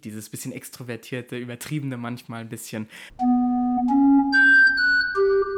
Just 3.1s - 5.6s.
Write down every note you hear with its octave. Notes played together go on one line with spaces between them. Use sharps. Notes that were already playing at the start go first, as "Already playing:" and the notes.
B3
C#4
G6
F#6
G4